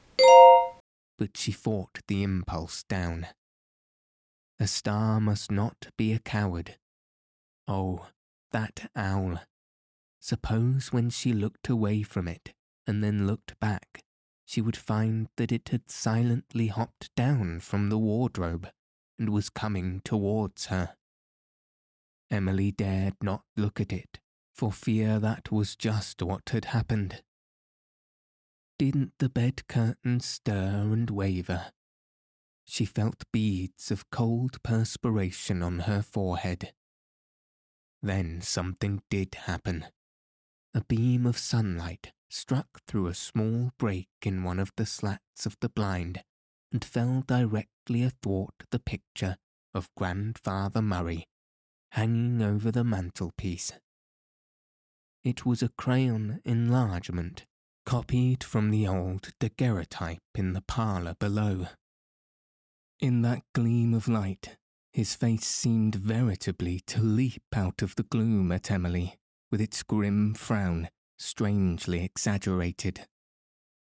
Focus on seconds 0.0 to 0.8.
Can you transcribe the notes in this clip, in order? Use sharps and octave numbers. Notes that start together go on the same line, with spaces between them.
C5 F5 A#5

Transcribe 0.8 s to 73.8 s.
but she fought the impulse down. A star must not be a coward. Oh, that owl. Suppose when she looked away from it and then looked back, she would find that it had silently hopped down from the wardrobe and was coming towards her. Emily dared not look at it, for fear that was just what had happened. Didn't the bed curtains stir and waver? She felt beads of cold perspiration on her forehead. Then something did happen. A beam of sunlight struck through a small break in one of the slats of the blind and fell directly athwart the picture of Grandfather Murray hanging over the mantelpiece. It was a crayon enlargement copied from the old daguerreotype in the parlour below. In that gleam of light, his face seemed veritably to leap out of the gloom at Emily with its grim frown strangely exaggerated.